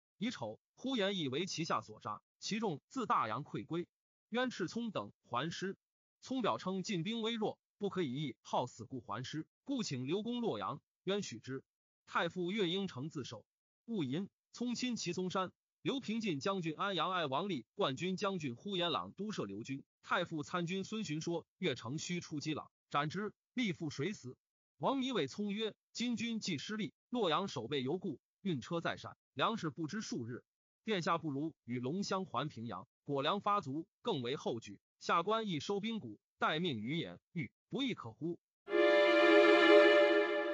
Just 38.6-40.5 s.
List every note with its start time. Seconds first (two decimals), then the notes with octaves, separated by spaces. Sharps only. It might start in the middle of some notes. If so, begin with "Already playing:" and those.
38.70 E4 F4 G#4 D5